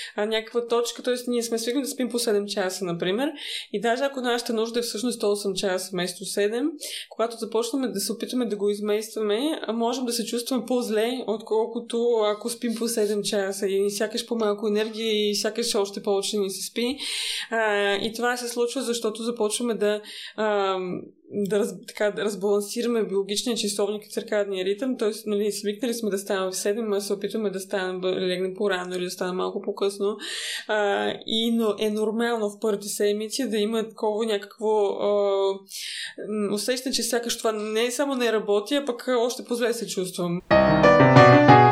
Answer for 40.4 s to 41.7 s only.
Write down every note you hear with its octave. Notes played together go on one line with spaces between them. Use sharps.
C2 D#5
D#3
B3 D5
C3
B2 D5
D4
B2 G#4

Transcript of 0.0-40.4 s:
а, някаква точка, т.е. ние сме свикнали да спим по 7 часа, например, и даже ако нашата нужда е всъщност 8 часа вместо 7, когато започнем да се опитваме да го изместваме, можем да се чувстваме по-зле, отколкото ако спим по 7 часа и сякаш по-малко енергия и сякаш още повече ни се спи. А, и това се случва, защото започваме да а, да, раз, така, да разбалансираме биологичния часовник и циркадния ритъм, т.е. Нали, свикнали сме да ставаме в 7, а се опитваме да станем да легнем по-рано или да станем малко по-късно. А, и но е нормално в първите седмици да има такова някакво а, усещане, че сякаш това не е само не работи, а пък още по-зле се чувствам.